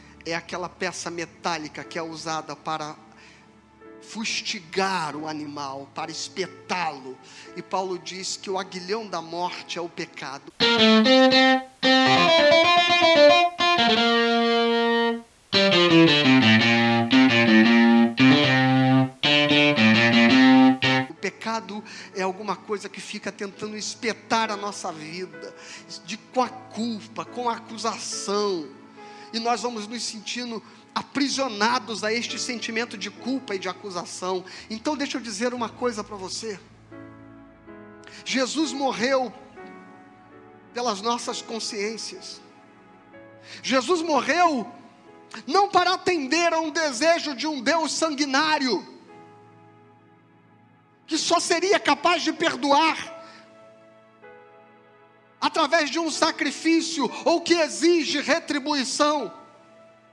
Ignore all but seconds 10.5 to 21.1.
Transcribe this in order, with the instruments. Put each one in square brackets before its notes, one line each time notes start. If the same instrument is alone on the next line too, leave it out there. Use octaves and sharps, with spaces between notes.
[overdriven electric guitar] A#3
A3
C4
C4
C4
G4
F4
E4
D4
E4
F4
F4
F4
E4
D4
F4
F4
A#3
A3
A#3
G3
F3
E3
D3
C3
A2
A#2
C3
A#2
A2
A#2
C3
D3
C3
D3
D3
A2
A#2
A#2
C3
C3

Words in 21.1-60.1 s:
O pecado é alguma coisa que fica tentando espetar a nossa vida, de, com a culpa, com a acusação. E nós vamos nos sentindo aprisionados a este sentimento de culpa e de acusação. Então, deixa eu dizer uma coisa para você. Jesus morreu pelas nossas consciências. Jesus morreu não para atender a um desejo de um Deus sanguinário, que só seria capaz de perdoar através de um sacrifício ou que exige retribuição.